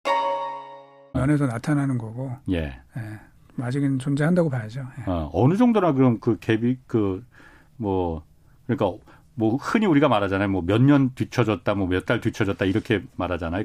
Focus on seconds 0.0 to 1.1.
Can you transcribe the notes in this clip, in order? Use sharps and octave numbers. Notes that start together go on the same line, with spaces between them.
C#3 C#5 A#5 B5